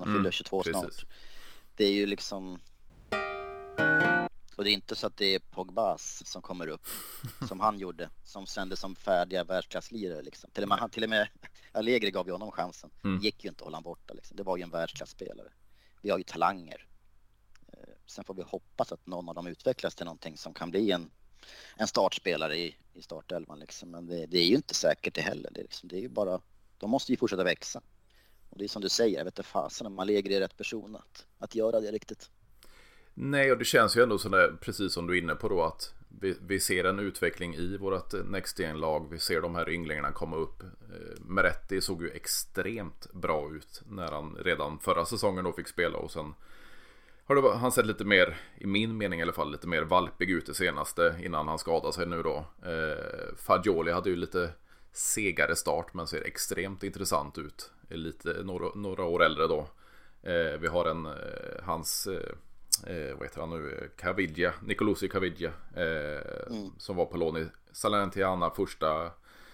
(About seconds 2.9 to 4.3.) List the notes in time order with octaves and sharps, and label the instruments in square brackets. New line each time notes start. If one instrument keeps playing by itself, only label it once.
[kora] G4 D#5 F5
[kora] D#3 C#4 [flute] F#6
[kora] F3 A#3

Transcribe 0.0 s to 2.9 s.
Mm, fyller 22 precis. snart. Det är ju liksom